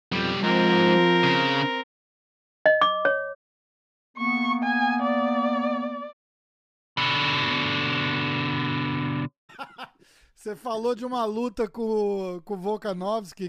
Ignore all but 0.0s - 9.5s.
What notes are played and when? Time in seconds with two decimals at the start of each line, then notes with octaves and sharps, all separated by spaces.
0.12 B1 F2 G3
0.43 G#2 F3 C4 A#4
1.24 C#3
2.66 D#5
2.81 D6
3.05 C#5
4.17 A#3 B3 C#6
4.63 G#5
5.02 D5
6.97 B2 D3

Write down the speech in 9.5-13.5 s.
Você falou de uma luta com, com o Volkanovski.